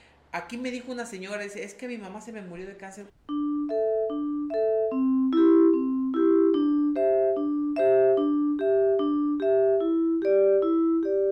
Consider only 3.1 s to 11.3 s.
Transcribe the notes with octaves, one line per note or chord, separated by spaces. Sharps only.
D4
A4 E5
D4
A4 E5
C4
E4 G4
C4
E4 G4
D4
G4 C5 E5
D4
G4 C5 E5
D4
G4 E5
D4
G4 E5
E4
G4 D5
E4
G4 D5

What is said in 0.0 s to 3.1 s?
aquí me dijo una señora, dice, es que mi mamá se me murió de cáncer